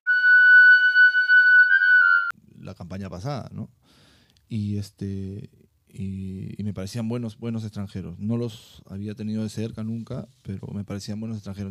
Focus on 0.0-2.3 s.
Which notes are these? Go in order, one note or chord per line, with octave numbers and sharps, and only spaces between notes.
F#6
G6
F#6
F6